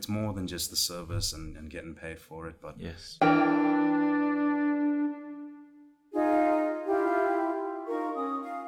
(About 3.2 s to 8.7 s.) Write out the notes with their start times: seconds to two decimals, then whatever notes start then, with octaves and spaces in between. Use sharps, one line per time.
3.21 E3 D4 A#4 G5
6.13 D#4 F4 G#4
6.86 E4 F4 G4
7.88 D#4 F4 A#4 C#6
8.15 C#4 D#6
8.43 F5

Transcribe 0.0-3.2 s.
it's more than just the service and, and getting paid for it, but Yes.